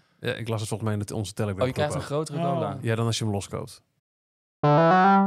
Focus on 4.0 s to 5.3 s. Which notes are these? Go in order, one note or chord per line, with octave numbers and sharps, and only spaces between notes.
D3
E3
F#3
G3